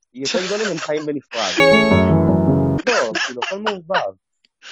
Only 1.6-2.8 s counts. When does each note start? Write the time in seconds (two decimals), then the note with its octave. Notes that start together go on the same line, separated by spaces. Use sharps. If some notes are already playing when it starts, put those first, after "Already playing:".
Already playing: E3 C#4 G#4 C#5
1.71 A3
1.91 F#2
2.09 E3
2.28 F#2
2.48 C#3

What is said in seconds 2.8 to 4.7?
לא, כאילו, הכל מעורבב.